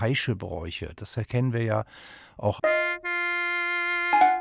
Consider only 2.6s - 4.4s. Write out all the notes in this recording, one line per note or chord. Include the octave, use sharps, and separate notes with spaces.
F4 D#5
F4
G#5
F#5